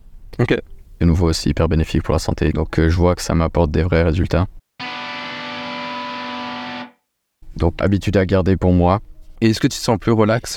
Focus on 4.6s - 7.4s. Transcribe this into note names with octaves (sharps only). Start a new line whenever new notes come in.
B3 D4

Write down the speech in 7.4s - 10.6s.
Donc, habitude à garder pour moi. Et est-ce que tu te sens plus relax?